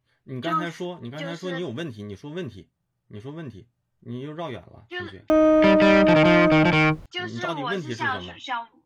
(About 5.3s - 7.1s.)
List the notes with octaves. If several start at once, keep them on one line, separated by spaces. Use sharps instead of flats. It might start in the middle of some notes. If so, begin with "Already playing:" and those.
Already playing: D#4
G3
G3
F3
D#3
F3
D#3
F3
D#3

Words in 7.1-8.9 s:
就是我是想想，